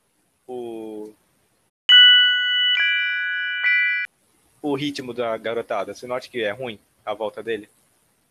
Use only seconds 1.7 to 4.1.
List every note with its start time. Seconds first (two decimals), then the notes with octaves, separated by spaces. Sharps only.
1.89 F#6 B6 F#7
2.75 G#6 D7 F#7
3.64 F#6 B6 D7